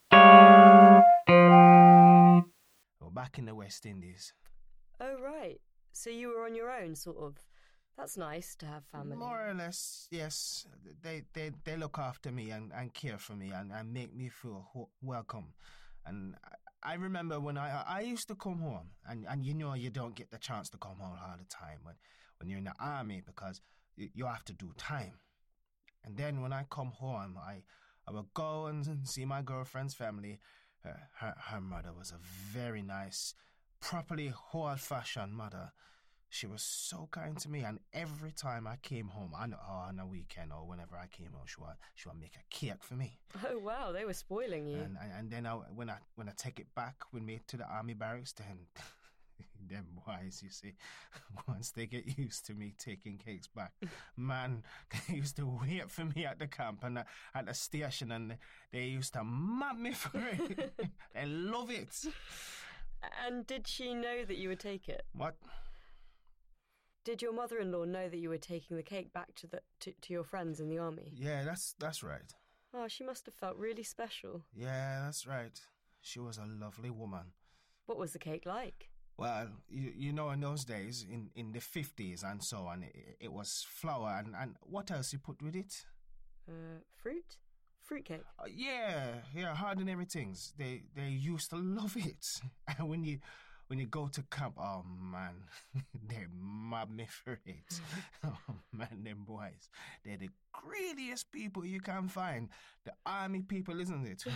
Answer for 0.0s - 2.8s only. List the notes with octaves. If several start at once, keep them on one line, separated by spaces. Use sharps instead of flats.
G3 G#3 C#5 F5
F3 C5
G5